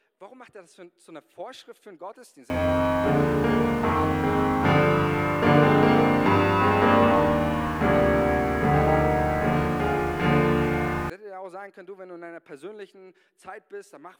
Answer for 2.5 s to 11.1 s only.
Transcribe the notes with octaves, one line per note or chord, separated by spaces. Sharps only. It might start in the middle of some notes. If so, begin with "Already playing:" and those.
Already playing: F2 D#3 C4 D#4
D#2 D3 F3 G#3
G#3
A#3
F2 D#3
G#3 C4
G2 D3 F3
G2 D3 F3 A#3 D4
G#3 C4
A#3
G2 F3
G#3 C4
A#3 D4
D#2 D#3
D2 C3 F3 A#3 D4
D2 D3 F3
D#4 G4
G4 A#4
D#2 D3 F3
F4 G#4
D#2 D3 F3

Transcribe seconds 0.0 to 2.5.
warum macht er das für, zu einer Vorschrift für einen Gottesdienst?